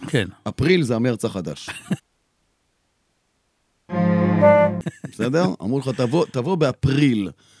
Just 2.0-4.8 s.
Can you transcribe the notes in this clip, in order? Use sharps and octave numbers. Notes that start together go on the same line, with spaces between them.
G#2 F3
D4